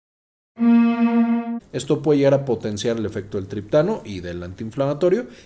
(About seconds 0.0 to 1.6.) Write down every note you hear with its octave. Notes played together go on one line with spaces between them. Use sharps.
A#3